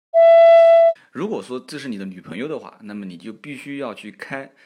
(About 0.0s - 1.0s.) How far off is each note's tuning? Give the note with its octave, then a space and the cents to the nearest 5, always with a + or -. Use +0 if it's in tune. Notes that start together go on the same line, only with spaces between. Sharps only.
E5 +20